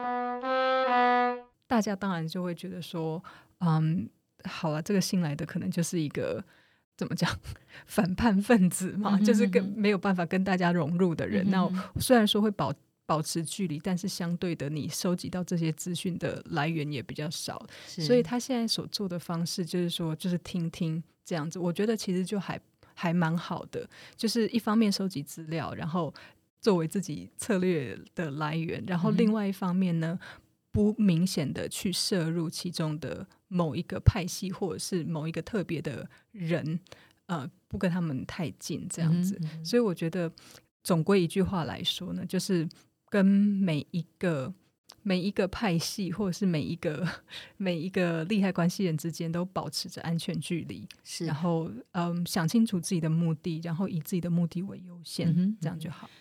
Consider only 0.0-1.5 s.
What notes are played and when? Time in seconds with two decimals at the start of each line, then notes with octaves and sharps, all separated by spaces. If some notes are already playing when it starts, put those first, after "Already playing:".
Already playing: B3
0.43 C4
0.86 B3